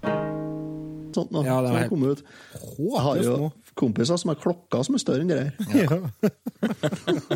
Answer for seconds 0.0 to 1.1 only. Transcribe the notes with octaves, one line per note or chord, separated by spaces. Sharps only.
D#3 G#3 C#4 D#4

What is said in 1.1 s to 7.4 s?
sånt. Nå, Ja, som har kommet ut. Jeg har jo kompiser som har klokker som er større enn det der. Ja.